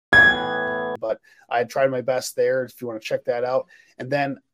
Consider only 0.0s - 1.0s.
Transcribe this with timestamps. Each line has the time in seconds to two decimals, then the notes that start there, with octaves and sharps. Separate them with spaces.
0.12 A2 E3 B3 G#6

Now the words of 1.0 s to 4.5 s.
But I tried my best there. If you want to check that out, and then